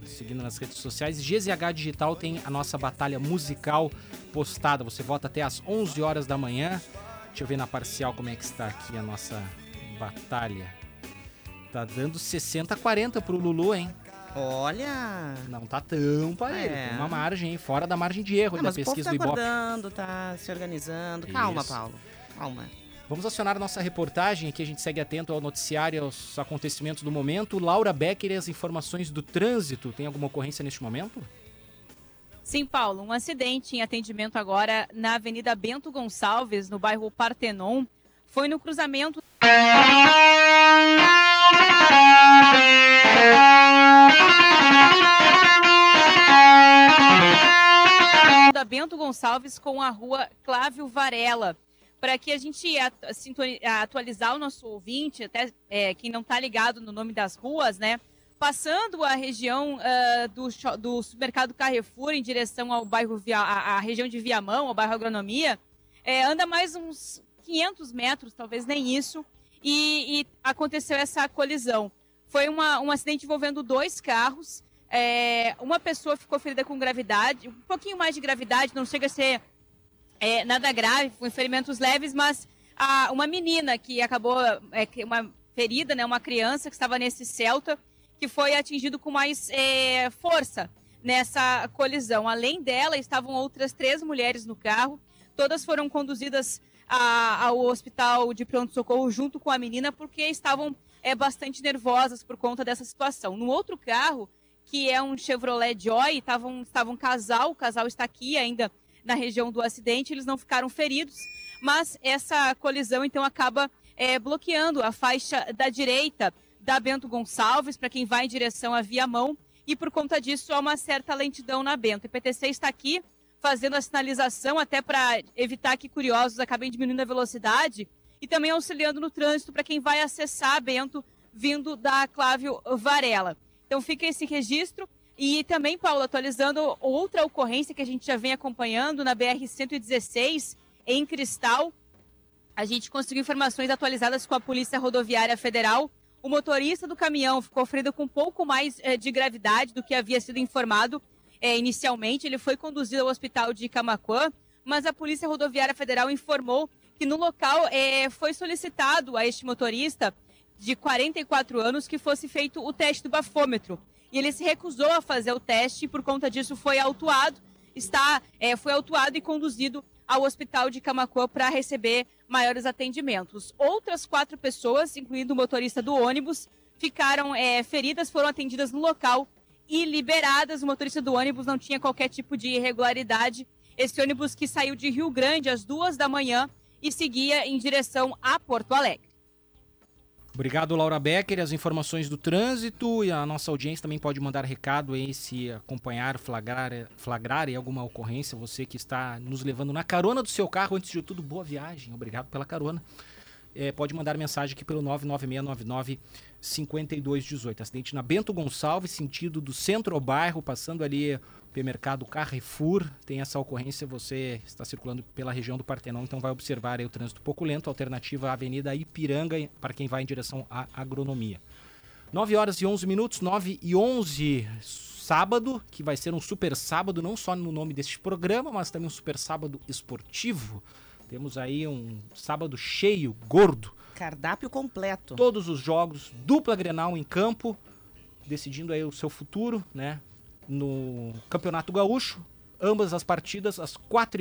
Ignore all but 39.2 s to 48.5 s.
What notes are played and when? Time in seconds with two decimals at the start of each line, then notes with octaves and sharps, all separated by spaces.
39.43 A#3
39.74 C#4
39.82 C4
39.89 C#4
40.05 D#4
40.99 F4
41.53 F4
41.61 F#4
41.70 F4
41.81 D#4
41.91 C#4
42.43 C#4
42.53 C4
43.05 A3
43.16 A#3
43.32 C#4
44.09 D#4
44.20 F#4
44.29 F4
44.41 F4
44.51 D#4
44.61 C#4
44.72 C#4
44.81 F4
44.92 F#4
45.02 F4
45.20 D#4
45.27 F4
45.34 F#4
45.44 F4
45.64 F4
45.95 D#4
46.06 F#4
46.17 F4
46.27 C#4
46.89 D#4
46.99 C#4
47.09 F#3
47.20 F3
47.31 D#4
47.42 F4
47.86 F#4
48.00 F4
48.13 D#4
48.25 D#4
48.29 C#4